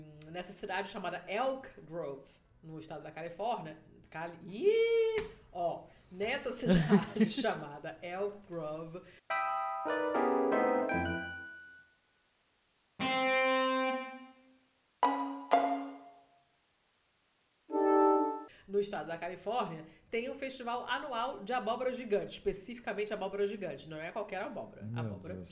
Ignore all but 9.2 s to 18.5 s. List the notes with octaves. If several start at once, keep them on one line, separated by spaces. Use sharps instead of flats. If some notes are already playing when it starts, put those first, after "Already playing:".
E5 G5 B5 D#6 E6
D#4 A#4 B4 D5
B3 C#4 E4 G4 G#4 A#4
A3 B3 C4 D#4 C5 E5
F2 E4 G5
F#6
C4
C#4 B5
C#3 C#4 F5
D4 D#4 G4 A4